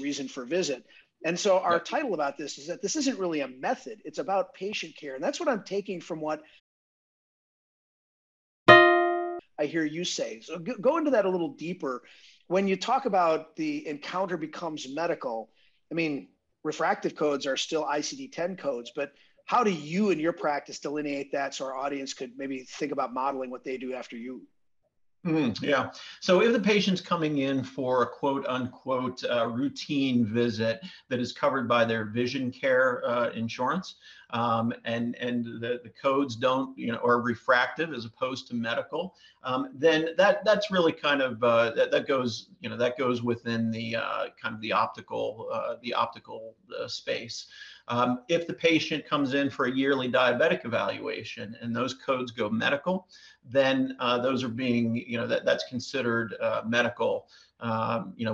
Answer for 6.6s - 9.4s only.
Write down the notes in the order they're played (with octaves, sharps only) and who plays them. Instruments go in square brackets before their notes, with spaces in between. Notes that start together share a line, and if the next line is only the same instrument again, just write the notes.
[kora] F4 D#5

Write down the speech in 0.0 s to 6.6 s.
reason for visit. And so our title about this is that this isn't really a method, it's about patient care. And that's what I'm taking from what